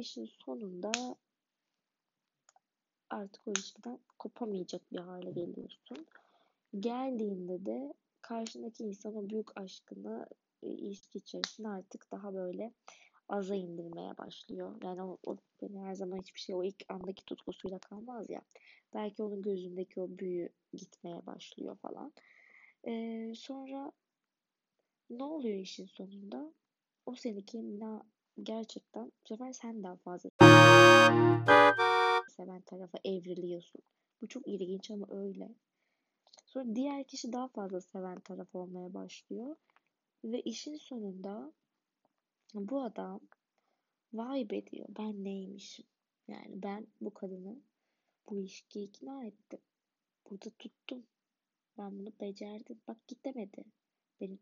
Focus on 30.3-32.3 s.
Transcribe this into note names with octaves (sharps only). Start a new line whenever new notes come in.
A#2 D#3 C#5 A#5 D#6 G6
D4 G#4 B4 G6
F#4 A#4 D6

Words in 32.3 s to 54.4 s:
seven tarafa evriliyorsun. Bu çok ilginç ama öyle. Sonra diğer kişi daha fazla seven taraf olmaya başlıyor. Ve işin sonunda bu adam Vay be diyor ben neymişim. Yani ben bu kadını bu ilişkiye ikna ettim. Burada tuttum. Ben bunu becerdim. Bak gidemedi. Beni